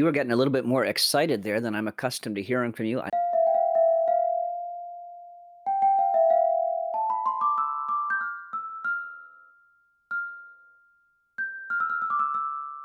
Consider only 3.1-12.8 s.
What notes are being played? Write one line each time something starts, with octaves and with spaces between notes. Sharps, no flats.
F5
E5
G5
F5
E5
F5
G5
G5
F5
E5
F5
A5
B5
C6
D6
E6
D6
G6
F6
E6
F6
F6
G6
F6
E6
F6
E6
D6
E6
E6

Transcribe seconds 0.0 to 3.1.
were getting a little bit more excited there than I'm accustomed to hearing from you. I